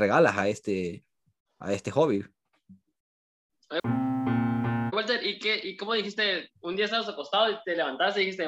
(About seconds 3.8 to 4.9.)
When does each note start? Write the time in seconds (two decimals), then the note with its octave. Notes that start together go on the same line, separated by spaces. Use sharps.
3.84 A#2
3.88 C3
4.27 A#2
4.64 A#2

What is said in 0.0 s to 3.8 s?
regalas a este, a este hobby. Oye,